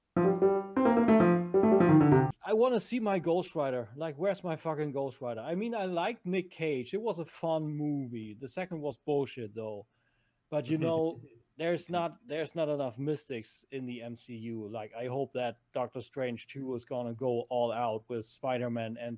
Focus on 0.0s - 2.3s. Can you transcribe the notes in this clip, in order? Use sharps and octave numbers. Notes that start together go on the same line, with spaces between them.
F3
G3
G3
C4
A#3
A#3
A3
F3
G3
A3
G3
F3
D#3
D3
C3